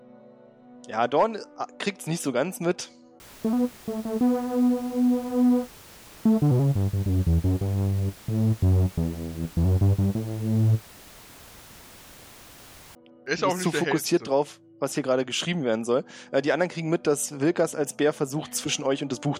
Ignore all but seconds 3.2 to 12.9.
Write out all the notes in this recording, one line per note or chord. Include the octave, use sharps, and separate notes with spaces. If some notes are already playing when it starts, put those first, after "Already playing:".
A3
B3
A3
A3
B3
A3
D3
B2
C#3
G2
G2
G2
F#2
E2
F#2
G2
A2
F#2
E2
E2
F#2
G2
G2
A2